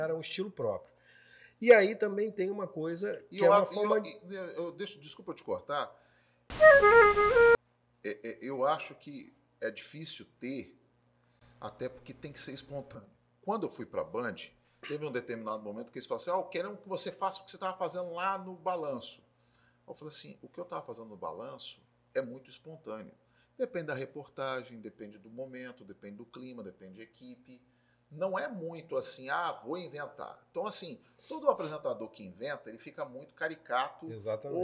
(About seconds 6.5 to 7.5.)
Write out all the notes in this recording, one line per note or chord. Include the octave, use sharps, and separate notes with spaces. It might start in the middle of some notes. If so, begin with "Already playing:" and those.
D#5
C#5
G#4
A#4
G#4
G#4
C5
A#4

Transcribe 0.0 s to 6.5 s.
era um estilo próprio. E aí também tem uma coisa que é eu, uma forma. Eu, eu, eu, deixo, desculpa eu te cortar.